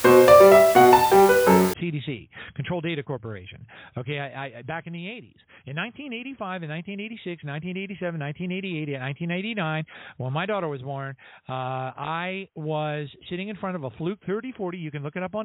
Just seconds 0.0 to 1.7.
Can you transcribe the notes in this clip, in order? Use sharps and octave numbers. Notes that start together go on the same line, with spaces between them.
B2 C5
D5
G3
E5
B2 F#5
A5
G3 G5
B4
F#2 A4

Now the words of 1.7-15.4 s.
CDC Control Data Corporation. Okay, I, I, back in the 80s. In 1985, in 1986, 1987, 1988, and 1989, when my daughter was born, I was sitting in front of a Fluke 3040 you can look it up on